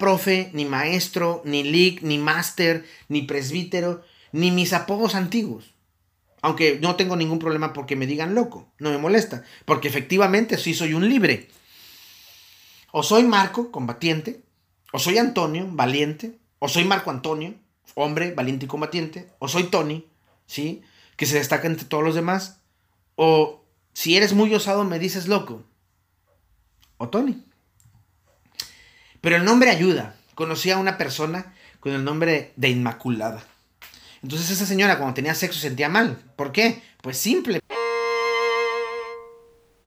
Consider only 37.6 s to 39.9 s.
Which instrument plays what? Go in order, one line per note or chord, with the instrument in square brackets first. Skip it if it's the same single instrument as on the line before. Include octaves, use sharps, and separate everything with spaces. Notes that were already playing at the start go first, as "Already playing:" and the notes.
[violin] A#3 C6